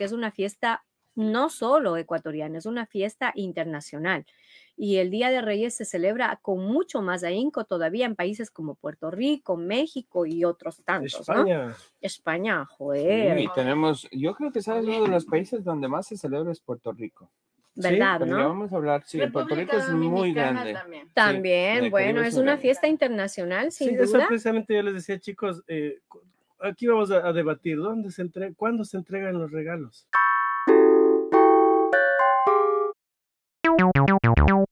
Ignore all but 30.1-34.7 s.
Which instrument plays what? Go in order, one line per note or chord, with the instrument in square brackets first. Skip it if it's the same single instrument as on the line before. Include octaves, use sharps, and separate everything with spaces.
[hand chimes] B5 C#6 E6 G6 A6
C#4 E4 F#4 G4 A4
E4 F#4 G4 A4 G5 C#6
C#5 F5 F#6 G6 A6
G5 C6
G4 G#4 F5 D6
[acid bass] E4
F#3
C#3
G3
A#2
D2
G3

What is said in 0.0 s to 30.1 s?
es una fiesta no solo ecuatoriana, es una fiesta internacional. Y el Día de Reyes se celebra con mucho más ahínco todavía en países como Puerto Rico, México y otros tantos. ¿no? España. España, joder, Y tenemos, yo creo que sabes uno de los países donde más se celebra es Puerto Rico. ¿verdad? Pero ya ¿no? vamos a hablar, sí, Puerto Rico República es muy grande. también. También, el bueno, es una grande. fiesta internacional, sin Sí, eso duda. precisamente yo les decía, chicos, eh, aquí vamos a, a debatir, ¿dónde se entre, ¿cuándo se entregan los regalos?